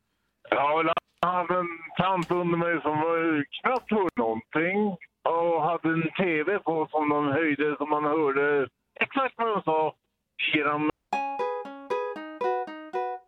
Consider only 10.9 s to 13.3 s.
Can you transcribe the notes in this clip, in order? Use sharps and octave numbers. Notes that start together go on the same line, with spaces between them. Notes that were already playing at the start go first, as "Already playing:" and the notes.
C#4 G#5
G#4 B4
C#4
G#4 B4
D#4
F#4 B4
D#4
F#4 B4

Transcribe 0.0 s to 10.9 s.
Ja, jag hade en tant under mig som var knappt hörde någonting och hade en tv på som de höjde så man hörde exakt vad de sa genom